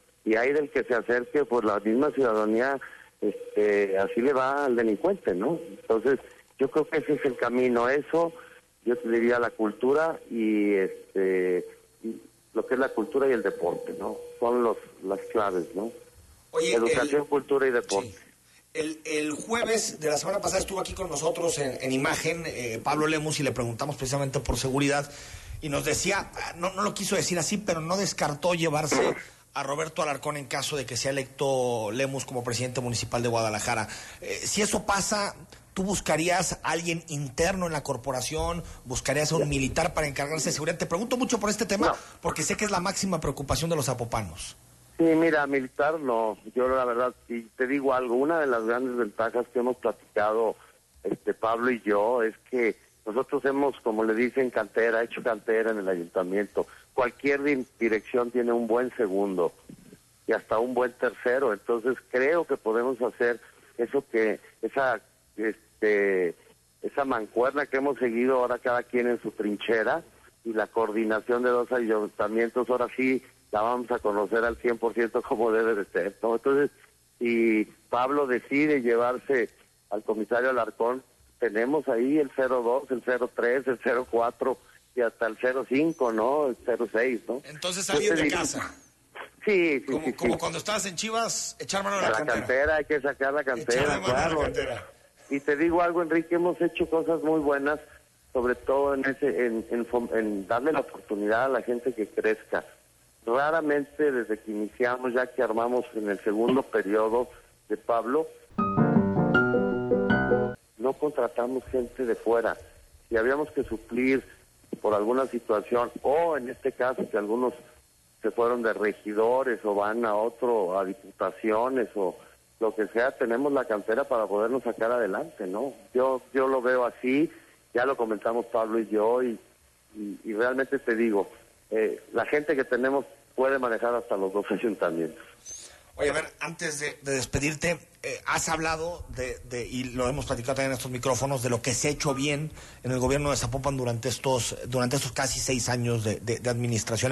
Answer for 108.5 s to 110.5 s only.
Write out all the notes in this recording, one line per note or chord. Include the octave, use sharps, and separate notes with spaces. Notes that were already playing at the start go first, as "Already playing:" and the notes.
G2 D#6
D3 F3 A#3
G2
D3 F3 A#3
B2 F6
G3 B3
B2
G3 B3
C2 F#6
B2 G#3 B3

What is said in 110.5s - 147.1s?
no contratamos gente de fuera. Si habíamos que suplir por alguna situación, o en este caso que algunos se fueron de regidores o van a otro, a diputaciones o lo que sea, tenemos la cantera para podernos sacar adelante, ¿no? Yo, yo lo veo así, ya lo comentamos Pablo y yo y, y, y realmente te digo, eh, la gente que tenemos puede manejar hasta los dos ayuntamientos. Oye, a ver, antes de, de despedirte, eh, has hablado de, de, y lo hemos platicado también en estos micrófonos, de lo que se ha hecho bien en el gobierno de Zapopan durante estos, durante estos casi seis años de, de- administración